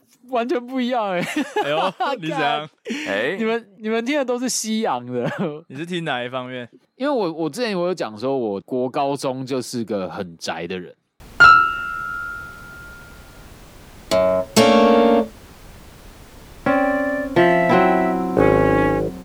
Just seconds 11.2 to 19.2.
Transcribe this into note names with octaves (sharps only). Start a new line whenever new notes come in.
E6 F6
F#2
A3 A#3 C#4 D4
C4 C#4 D5
F3 E5
F#3 C4 E4
G#1 C#4